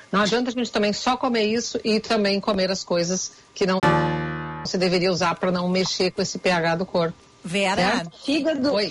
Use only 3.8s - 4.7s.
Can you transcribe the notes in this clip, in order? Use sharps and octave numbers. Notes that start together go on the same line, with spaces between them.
D#2 F3 D5